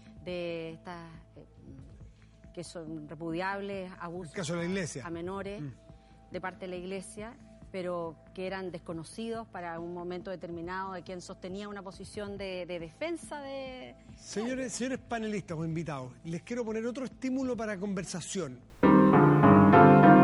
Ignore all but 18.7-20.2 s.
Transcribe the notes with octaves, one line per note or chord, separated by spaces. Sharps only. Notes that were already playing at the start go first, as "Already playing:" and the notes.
D#3 G3 C4
D3 F3 G#3
G2 D#3 G#3 C#4
D3 G3 C4 F4 A4
D#3 G3 C4 F4